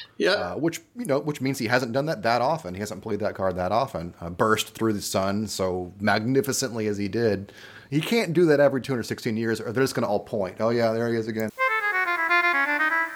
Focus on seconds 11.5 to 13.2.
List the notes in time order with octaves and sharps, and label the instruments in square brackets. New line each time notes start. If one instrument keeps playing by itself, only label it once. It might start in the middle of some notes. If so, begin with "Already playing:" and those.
[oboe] C5
A4
G#4
F#4
F4
E4
F4
F4
C#4
D4
D#4
E4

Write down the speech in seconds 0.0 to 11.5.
Yeah. uh, which you know, which means he hasn't done that that often. He hasn't played that card that often. Uh, burst through the sun so magnificently as he did. He can't do that every 216 years, or they're just going to all point. Oh yeah, there he is again.